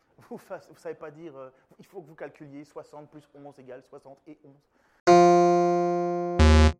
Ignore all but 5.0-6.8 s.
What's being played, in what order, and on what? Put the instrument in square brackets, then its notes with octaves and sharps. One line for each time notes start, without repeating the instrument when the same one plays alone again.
[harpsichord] F3
[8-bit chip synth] D#2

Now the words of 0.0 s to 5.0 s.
Vous ne savez pas dire. Euh, il faut que vous calculiez 60 plus 11 égale 60 et 11.